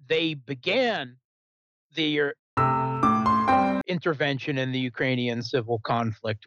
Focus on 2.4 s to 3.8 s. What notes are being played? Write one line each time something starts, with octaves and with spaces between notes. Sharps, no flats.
C3 A3 E6
A2 D6
C6
G3 C4 G5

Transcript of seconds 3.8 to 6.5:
intervention in the Ukrainian civil conflict